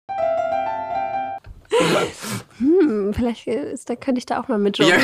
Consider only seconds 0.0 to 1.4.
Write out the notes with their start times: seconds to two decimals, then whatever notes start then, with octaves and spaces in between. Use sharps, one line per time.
0.09 G5
0.18 E5
0.22 F5
0.37 F5
0.52 G5
0.66 A5
0.90 F5
0.95 G5
1.13 G5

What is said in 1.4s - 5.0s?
Hm, vielleicht ist, da könnte ich da auch mal mitjobben.